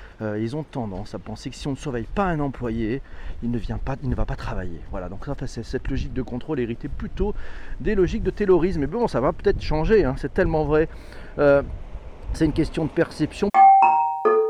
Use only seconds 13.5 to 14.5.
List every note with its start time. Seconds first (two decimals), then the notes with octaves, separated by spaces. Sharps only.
13.54 G5
13.82 A#5
14.25 A4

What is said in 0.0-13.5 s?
euh, ils ont tendance à penser que si on ne surveille pas un employé, il ne, vient pas, il ne va pas travailler. Voilà, donc ça, c'est cette logique de contrôle héritée plutôt des logiques de terrorisme. Mais bon, ça va peut-être changer, hein, c'est tellement vrai. Euh, c'est une question de perception.